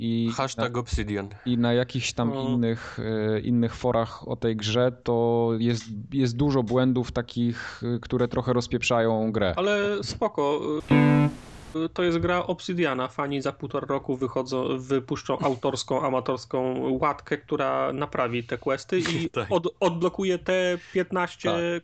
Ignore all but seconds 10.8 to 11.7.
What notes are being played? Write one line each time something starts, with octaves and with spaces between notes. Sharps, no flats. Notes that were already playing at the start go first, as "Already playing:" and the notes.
D3 B3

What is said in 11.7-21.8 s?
to jest gra Obsidiana, fani za półtora roku wychodzą, wypuszczą autorską, amatorską łatkę, która naprawi te questy i tak. od, odblokuje te 15, tak.